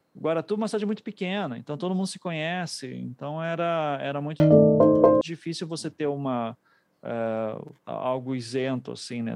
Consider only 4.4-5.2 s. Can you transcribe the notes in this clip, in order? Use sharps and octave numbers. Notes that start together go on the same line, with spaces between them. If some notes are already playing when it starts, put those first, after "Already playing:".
Already playing: D#3 D5
A3 D5
D#4 C5
C5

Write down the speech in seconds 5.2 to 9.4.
difícil você ter uma uh, algo isento, assim, né?